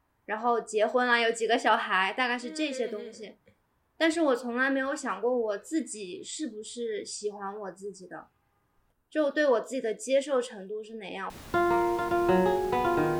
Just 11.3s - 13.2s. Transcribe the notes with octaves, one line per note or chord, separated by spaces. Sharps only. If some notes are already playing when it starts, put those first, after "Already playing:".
F4
A#3
F4
F4
F#3
G#4
B3
F4
D#3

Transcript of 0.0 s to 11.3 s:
然后结婚了有几个小孩，大概是这些东西。但是我从来没有想过我自己是不是喜欢我自己的，就对我自己的接受程度是哪样。